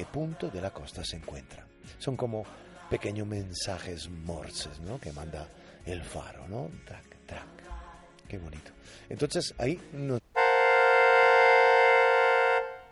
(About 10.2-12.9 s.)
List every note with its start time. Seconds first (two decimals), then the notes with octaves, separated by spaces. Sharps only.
10.36 A#4 C5 F5 F#5 A5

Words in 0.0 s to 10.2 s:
punto de la costa se encuentran. Son como pequeños mensajes morses, ¿no? Que manda el faro, ¿no? Track, track. Qué bonito. Entonces ahí no